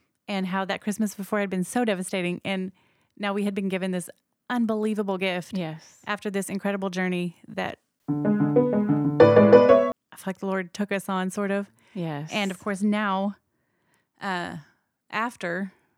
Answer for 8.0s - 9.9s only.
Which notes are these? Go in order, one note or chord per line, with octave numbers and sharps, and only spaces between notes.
D3
G#3
D3
B3
G#3
D3
D3
A2 B4 D5
G#3 B4 D5
B3 B4 D5
B3 C#5 E5